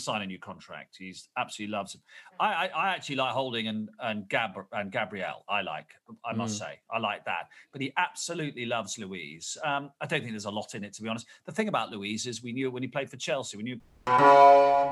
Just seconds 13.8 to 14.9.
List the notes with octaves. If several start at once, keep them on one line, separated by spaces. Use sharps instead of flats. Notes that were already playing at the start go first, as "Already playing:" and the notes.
B2
C#3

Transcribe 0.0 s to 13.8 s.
sign a new contract. He's absolutely loves him. I, I, I actually like Holding and and Gab and Gabriel. I like, I must say, I like that. But he absolutely loves Luiz. Um, I don't think there's a lot in it, to be honest. The thing about Luiz is we knew when he played for Chelsea, we knew he